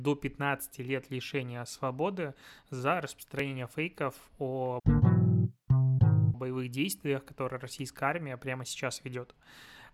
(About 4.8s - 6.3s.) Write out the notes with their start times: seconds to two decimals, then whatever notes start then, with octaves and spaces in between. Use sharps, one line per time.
4.86 G#1 D3 A#3
5.02 G#2 B2 E3 F#3
5.70 C3
6.01 G#2 B2 D#3